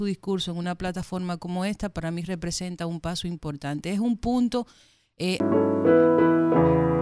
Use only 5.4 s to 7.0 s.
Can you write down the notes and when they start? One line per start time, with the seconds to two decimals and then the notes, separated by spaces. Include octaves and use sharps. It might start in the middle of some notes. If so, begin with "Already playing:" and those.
Already playing: G#2 F#3 C#4 E4 A4
5.51 G#2 F#3 C#4 E4 A4
5.84 E3 B3 E4 B4
6.18 E3 B3 E4 B4
6.52 E2 C#3 E3 B3